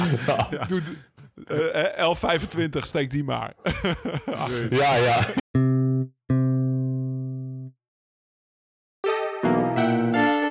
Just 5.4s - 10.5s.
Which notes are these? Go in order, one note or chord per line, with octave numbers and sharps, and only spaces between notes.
C3
C3
G4 A4 D#5
B1 B2 E3 A#3
A#2 E5 F#5 G5
D4 A4 F5